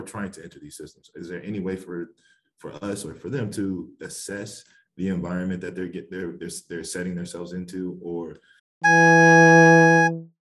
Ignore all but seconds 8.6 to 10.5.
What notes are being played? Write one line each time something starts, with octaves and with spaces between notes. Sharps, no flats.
E3 G#5